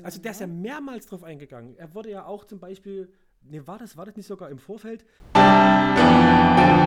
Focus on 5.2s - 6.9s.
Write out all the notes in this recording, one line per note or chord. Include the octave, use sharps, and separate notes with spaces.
C3 G3 D4 A5
F2 E3 B3 D4
F2 D3 F3 G5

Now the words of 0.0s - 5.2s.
Also der ist ja ne? mehrmals drauf eingegangen. Er wurde ja auch zum Beispiel, ne, war das, war das nicht sogar im Vorfeld,